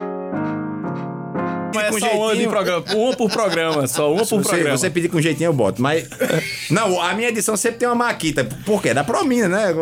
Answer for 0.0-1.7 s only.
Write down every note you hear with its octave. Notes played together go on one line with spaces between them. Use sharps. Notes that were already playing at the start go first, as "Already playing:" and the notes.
Already playing: F#3 C#4 G#4 D#5
G#2 D#3 A#3 D#4
C#3 F3 A#3
G#2 F3 C4 F4